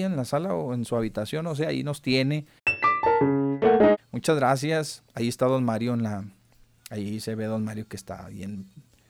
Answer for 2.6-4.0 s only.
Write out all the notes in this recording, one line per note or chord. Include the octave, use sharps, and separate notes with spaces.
E7
D6 B6
A#4 A5
C#3
A3 A#3 F#5
G#3 D#4